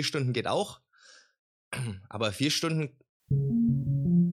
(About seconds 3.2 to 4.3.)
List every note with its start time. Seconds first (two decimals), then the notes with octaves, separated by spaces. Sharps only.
3.30 C#3
3.50 A#3
3.68 C#3
3.86 C#3
4.05 F3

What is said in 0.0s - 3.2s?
Stunden geht auch. Aber vier Stunden